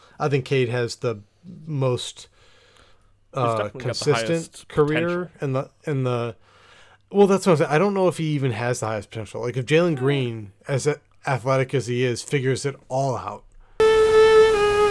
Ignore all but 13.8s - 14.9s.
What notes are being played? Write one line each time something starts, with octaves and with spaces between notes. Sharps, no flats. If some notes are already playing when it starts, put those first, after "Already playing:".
Already playing: A4
A4
G#4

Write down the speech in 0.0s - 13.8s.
I think Cade has the most uh, definitely the consistent highest career and the and the well that's what I'm saying. I don't know if he even has the highest potential. Like if Jalen Green, as athletic as he is, figures it all out,